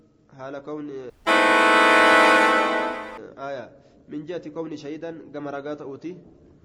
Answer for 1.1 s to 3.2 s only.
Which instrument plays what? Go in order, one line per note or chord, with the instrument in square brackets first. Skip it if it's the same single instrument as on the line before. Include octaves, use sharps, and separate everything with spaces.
[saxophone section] G#3 A3 B3 C4 D#4 E4